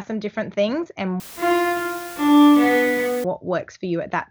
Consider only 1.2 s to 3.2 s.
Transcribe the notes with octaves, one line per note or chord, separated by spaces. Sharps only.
F4
D4
B3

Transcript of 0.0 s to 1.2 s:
some different things and